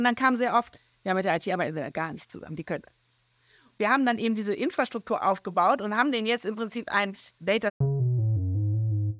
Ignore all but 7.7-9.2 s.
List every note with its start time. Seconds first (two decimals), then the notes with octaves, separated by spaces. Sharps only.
7.80 C#3
8.00 B2
8.18 A2
8.36 F#2
8.55 G#2
8.73 A2
8.91 G#2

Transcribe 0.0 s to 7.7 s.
Und dann kam sehr oft, ja, mit der IT arbeiten wir gar nicht zusammen, die können das wir haben dann eben diese Infrastruktur aufgebaut und haben denen jetzt im Prinzip ein Data